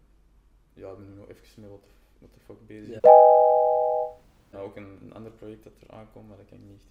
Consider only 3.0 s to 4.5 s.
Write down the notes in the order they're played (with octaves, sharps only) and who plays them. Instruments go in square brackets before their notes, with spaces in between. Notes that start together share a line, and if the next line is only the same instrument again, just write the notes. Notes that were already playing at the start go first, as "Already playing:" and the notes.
[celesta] B4 D#5 G5 G#5